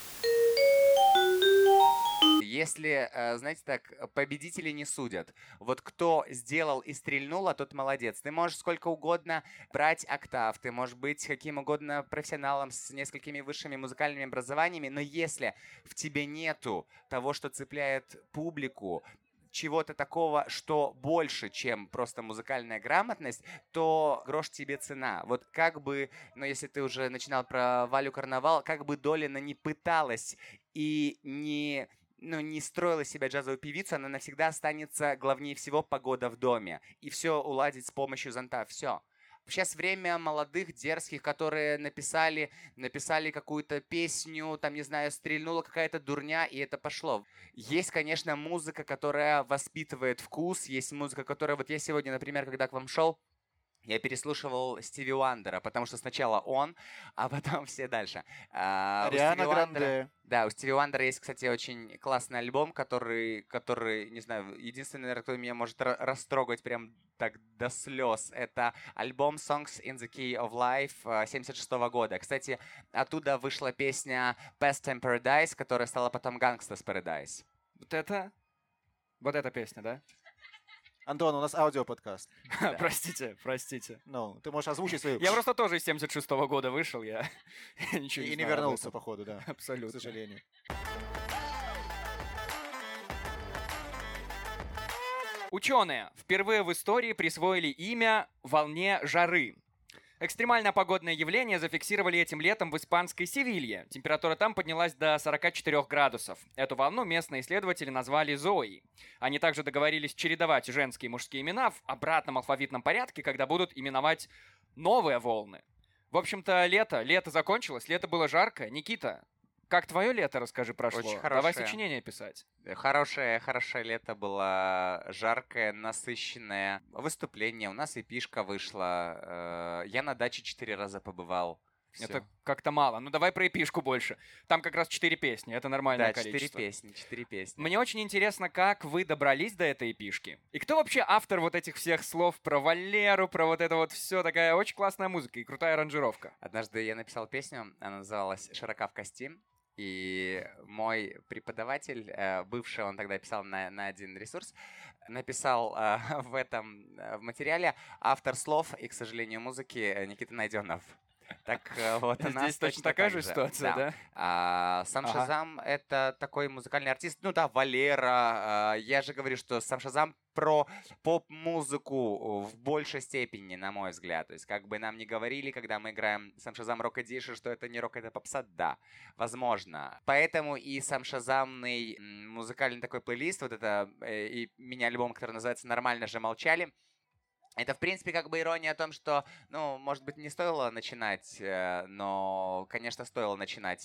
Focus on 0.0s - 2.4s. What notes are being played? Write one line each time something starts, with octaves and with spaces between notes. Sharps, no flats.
A#4
C#5
G5
F#4
G4
G5
A#5
G#5
D#4